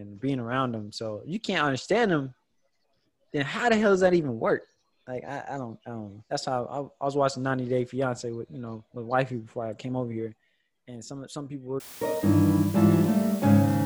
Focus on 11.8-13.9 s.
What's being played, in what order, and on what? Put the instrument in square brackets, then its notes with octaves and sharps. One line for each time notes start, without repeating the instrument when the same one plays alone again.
[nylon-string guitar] A#4 C#5 D#5
G2 D#3 E3
G#2 E3 G3 F4 A5
G3 A3 A#3
D#2 G#2 C#3 C#4 G#5